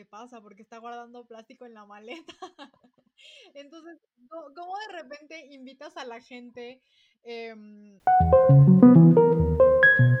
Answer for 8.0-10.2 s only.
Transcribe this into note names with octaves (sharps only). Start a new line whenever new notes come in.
F#5
E2
C5
C#3
F#3
B3
E3
A#4
D#2
C5
G#6
B2